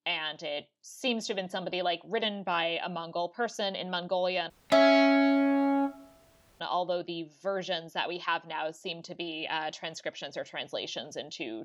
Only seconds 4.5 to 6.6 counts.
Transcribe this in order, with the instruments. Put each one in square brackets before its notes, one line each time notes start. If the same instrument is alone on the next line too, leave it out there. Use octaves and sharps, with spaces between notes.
[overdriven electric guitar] C#4 [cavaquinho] E5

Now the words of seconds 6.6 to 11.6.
although the versions that we have now seem to be uh, transcriptions or translations into